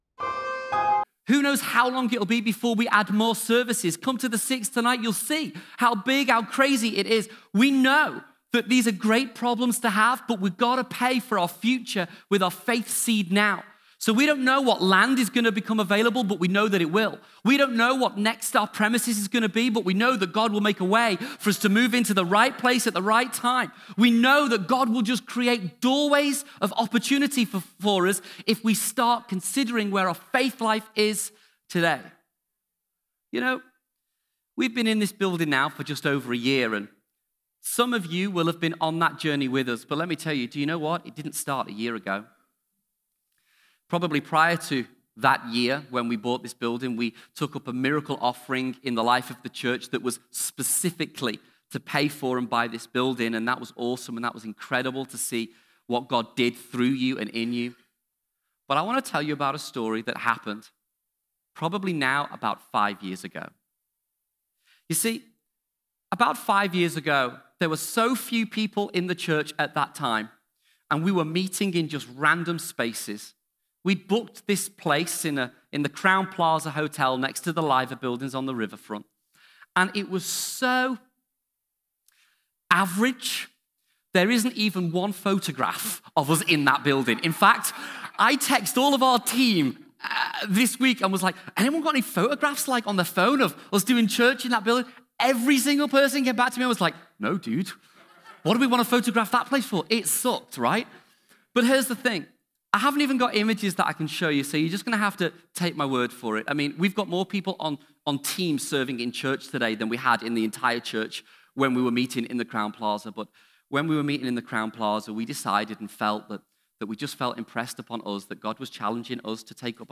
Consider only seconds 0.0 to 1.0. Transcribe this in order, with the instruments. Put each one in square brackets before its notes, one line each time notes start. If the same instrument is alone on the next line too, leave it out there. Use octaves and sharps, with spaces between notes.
[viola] C5 [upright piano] D6
[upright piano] G#5 D#6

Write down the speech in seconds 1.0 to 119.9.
who knows how long it'll be before we add more services? Come to the six tonight, you'll see how big, how crazy it is. We know that these are great problems to have, but we've got to pay for our future with our faith seed now. So we don't know what land is going to become available, but we know that it will. We don't know what next our premises is going to be, but we know that God will make a way for us to move into the right place at the right time. We know that God will just create doorways of opportunity for, for us if we start considering where our faith life is today. You know, we've been in this building now for just over a year, and some of you will have been on that journey with us, but let me tell you, do you know what? It didn't start a year ago. Probably prior to that year when we bought this building, we took up a miracle offering in the life of the church that was specifically to pay for and buy this building. And that was awesome and that was incredible to see what God did through you and in you. But I want to tell you about a story that happened probably now about five years ago. You see, about five years ago, there were so few people in the church at that time, and we were meeting in just random spaces. We'd booked this place in, a, in the Crowne Plaza Hotel next to the Liver buildings on the riverfront. And it was so average. There isn't even one photograph of us in that building. In fact, I text all of our team uh, this week and was like, anyone got any photographs like on the phone of us doing church in that building? Every single person came back to me and was like, no, dude. What do we want to photograph that place for? It sucked, right? But here's the thing I haven't even got images that I can show you, so you're just going to have to take my word for it. I mean, we've got more people on, on teams serving in church today than we had in the entire church when we were meeting in the Crowne Plaza. But when we were meeting in the Crowne Plaza, we decided and felt that, that we just felt impressed upon us that God was challenging us to take up